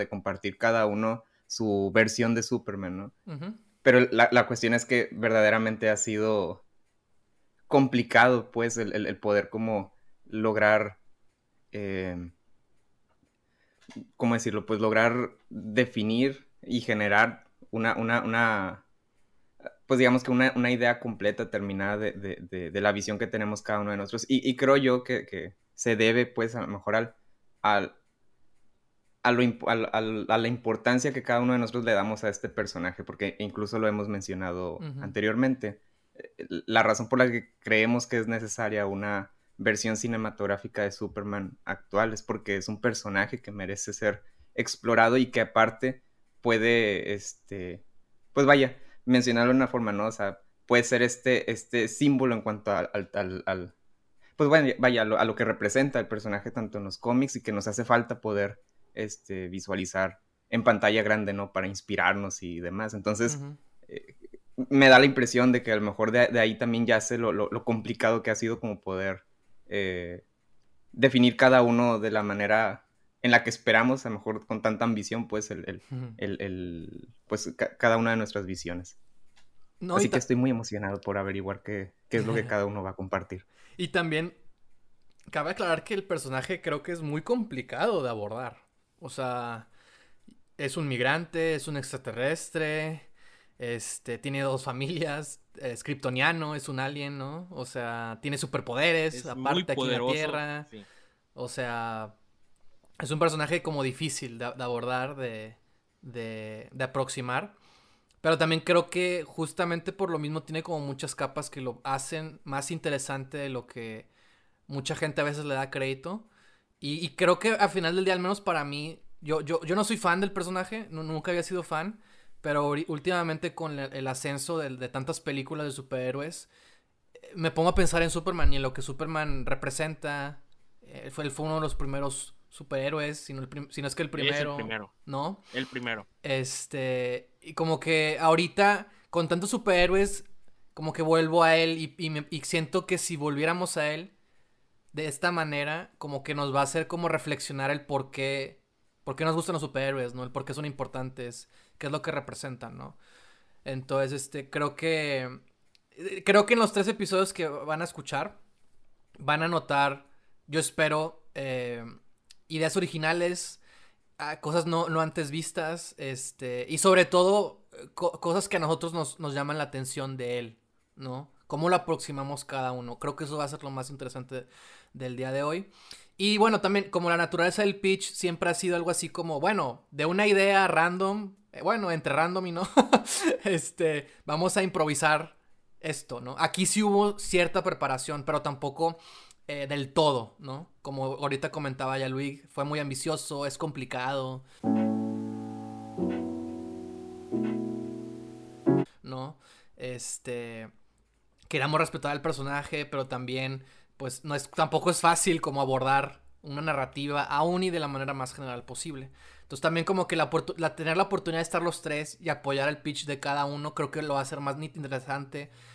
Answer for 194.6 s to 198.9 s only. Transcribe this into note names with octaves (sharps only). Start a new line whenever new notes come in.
A2 A3 C#4
F#2 F#3 B3 E4
B2 A3 E4
C#3 F#3 C#4 E4